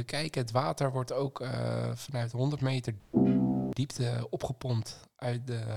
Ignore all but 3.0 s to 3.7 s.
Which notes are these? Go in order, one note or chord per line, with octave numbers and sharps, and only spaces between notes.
C2 B2 G3 B3 E4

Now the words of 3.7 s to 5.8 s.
diepte opgepompt uit de